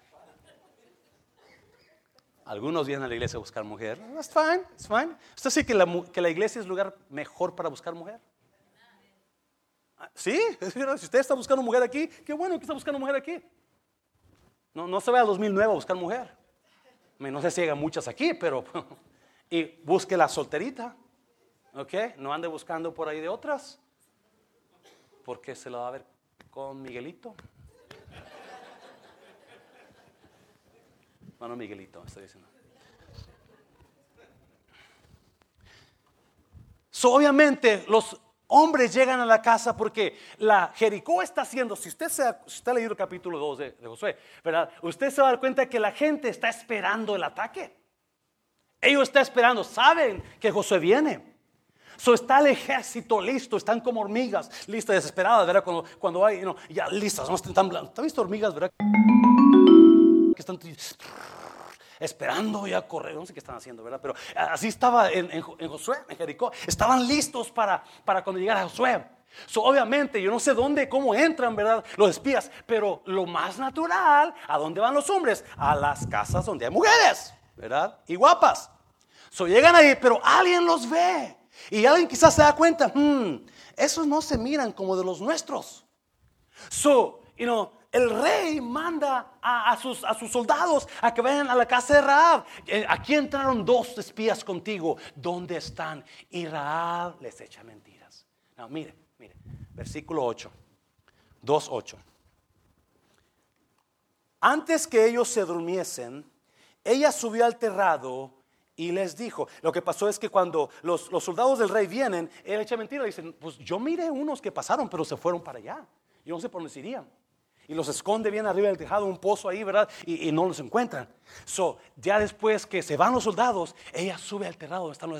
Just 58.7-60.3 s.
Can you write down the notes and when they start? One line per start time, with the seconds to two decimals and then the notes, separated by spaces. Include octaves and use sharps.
58.80 G#3
58.94 A3
59.09 B3
59.24 B3
59.38 C#4
59.53 F#4
59.67 E4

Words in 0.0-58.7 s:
Algunos vienen a la iglesia a buscar mujer. That's fine, it's fine. ¿Usted sí que la, que la iglesia es el lugar mejor para buscar mujer? Sí, si usted está buscando mujer aquí, qué bueno que está buscando mujer aquí. No, no se va a 2009 a buscar mujer. No sé si muchas aquí, pero... Y busque la solterita. ¿Ok? No ande buscando por ahí de otras. Porque se la va a ver con Miguelito. No, no Miguelito, estoy diciendo. obviamente los hombres llegan a la casa porque la Jericó está haciendo, si usted, se ha, leído el capítulo 2 de, Josué, ¿verdad? Usted se va a dar cuenta que la gente está esperando el ataque. Ellos están esperando, saben que Josué viene. So está el ejército listo, están como hormigas, listas, desesperadas, ¿verdad? Cuando, cuando hay, ya listas, no están, ¿están visto hormigas, verdad?